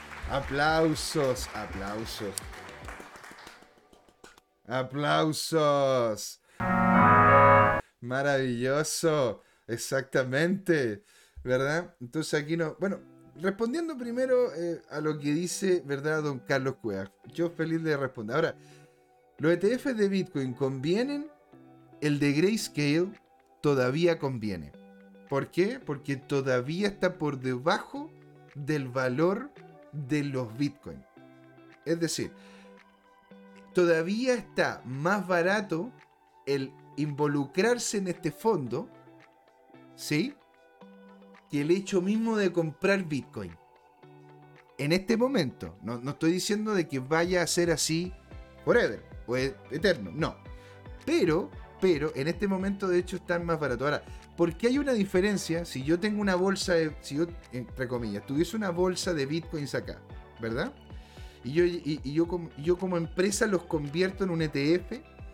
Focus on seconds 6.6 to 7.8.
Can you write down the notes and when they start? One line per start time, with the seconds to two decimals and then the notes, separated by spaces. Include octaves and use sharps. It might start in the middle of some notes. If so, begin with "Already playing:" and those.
Already playing: A#2 F#3 A#3
6.93 G#2 E3 G#3 B3 F#5
7.27 C#5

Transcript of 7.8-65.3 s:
Maravilloso. Exactamente. ¿Verdad? Entonces aquí no. Bueno, respondiendo primero eh, a lo que dice, ¿verdad, don Carlos Cuevas? Yo feliz de responder. Ahora, ¿Los ETF de Bitcoin convienen? El de Grayscale todavía conviene. ¿Por qué? Porque todavía está por debajo del valor de los Bitcoin. Es decir, todavía está más barato el involucrarse en este fondo, ¿sí? que el hecho mismo de comprar Bitcoin. En este momento, no, no estoy diciendo de que vaya a ser así forever o e, eterno, no. Pero, pero en este momento de hecho están más barato. Ahora, ¿por qué hay una diferencia si yo tengo una bolsa de, si yo, entre comillas, tuviese una bolsa de bitcoins acá, ¿verdad? Y yo, y, yo, como, yo como empresa los convierto en un ETF